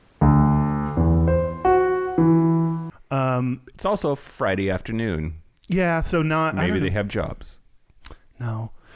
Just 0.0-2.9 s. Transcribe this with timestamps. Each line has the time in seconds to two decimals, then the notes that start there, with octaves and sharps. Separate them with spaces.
0.21 D2
0.97 E2
1.28 C5
1.65 F#4
2.18 E3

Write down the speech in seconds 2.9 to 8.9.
Um, It's also Friday afternoon. yeah. So not. I Maybe don't they have jobs. No.